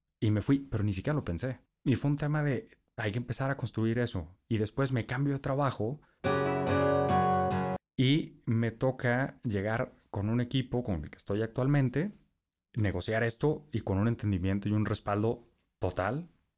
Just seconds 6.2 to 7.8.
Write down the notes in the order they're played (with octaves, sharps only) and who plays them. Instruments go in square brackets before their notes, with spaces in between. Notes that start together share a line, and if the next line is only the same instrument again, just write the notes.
[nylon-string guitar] F#2 C#3 F#3 [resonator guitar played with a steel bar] G4
[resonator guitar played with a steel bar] E4
[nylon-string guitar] F#2 C#3 F#3 [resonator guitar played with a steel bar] D4
[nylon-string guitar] F#2 C#3 F#3 [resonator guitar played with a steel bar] F#4
[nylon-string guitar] F#2 C#3 F#3